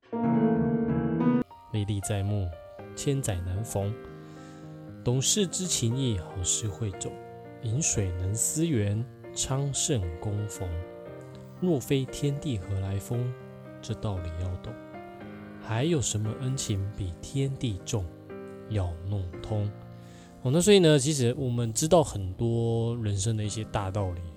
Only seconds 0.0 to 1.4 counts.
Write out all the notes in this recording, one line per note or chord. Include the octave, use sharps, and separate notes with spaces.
A#3
C#3 E3
A3
D#2
C#3 E3
B3